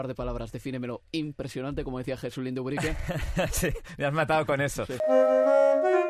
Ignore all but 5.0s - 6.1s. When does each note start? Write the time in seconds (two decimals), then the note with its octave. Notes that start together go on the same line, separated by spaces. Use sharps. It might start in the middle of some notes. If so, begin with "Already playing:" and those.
Already playing: D#5
5.08 C4
5.27 C4
5.45 C#4
5.83 F#4
5.92 F4